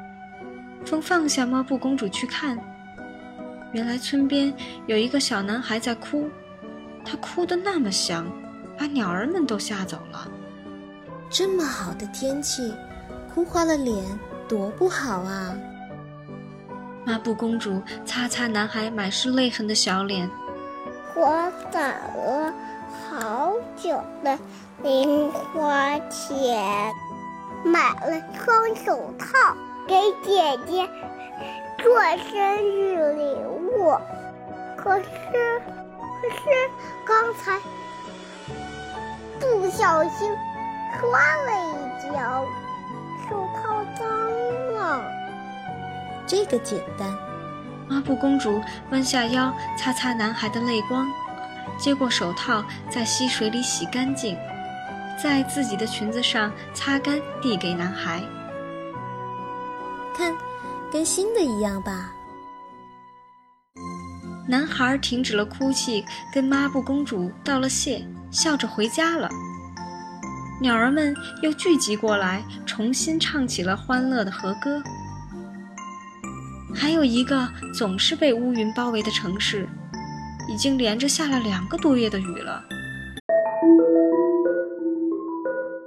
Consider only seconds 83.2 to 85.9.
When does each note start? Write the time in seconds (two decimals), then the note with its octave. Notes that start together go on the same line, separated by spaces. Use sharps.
83.29 E5
83.46 A5
83.62 E4
83.79 B4
83.95 E5
84.12 F4
84.29 F4
84.45 C5
84.62 C5
84.79 E4
84.96 E4
85.12 G4
85.28 B5
85.45 C5
85.62 C5